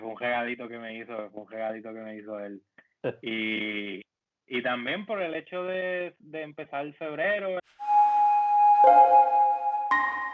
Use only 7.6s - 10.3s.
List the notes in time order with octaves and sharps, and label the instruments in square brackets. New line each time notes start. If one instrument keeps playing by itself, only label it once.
[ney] G#5
[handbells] C5 F5
C6 A#6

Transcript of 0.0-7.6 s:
fue un regalito que me hizo fue un regalito que me hizo él y, y también por el hecho de, de empezar febrero,